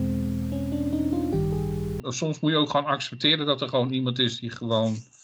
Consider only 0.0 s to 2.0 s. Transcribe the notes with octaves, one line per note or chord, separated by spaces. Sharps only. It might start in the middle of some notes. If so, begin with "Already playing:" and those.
Already playing: E2 B2 G#3 C4
C#4
D4
D#4
F4
A1 G2 D#3 G3 G4
G#4